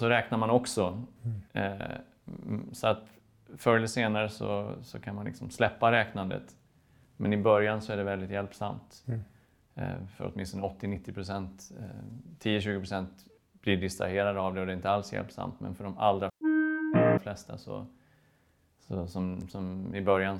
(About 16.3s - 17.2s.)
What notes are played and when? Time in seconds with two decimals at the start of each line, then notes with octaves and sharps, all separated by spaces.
16.43 D#4
16.94 A#2 F3 D#5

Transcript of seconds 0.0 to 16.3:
så räknar man också. Mm. Eh, så att förr eller senare så, så kan man liksom släppa räknandet. Men i början så är det väldigt hjälpsamt. Mm. Eh, för åtminstone 80-90 procent, eh, 10-20 procent blir distraherade av det och det är inte alls hjälpsamt. Men för de allra